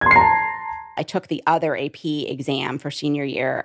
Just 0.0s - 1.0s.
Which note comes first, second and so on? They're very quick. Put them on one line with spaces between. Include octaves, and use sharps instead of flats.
G#6 C6 C7 A#5 A5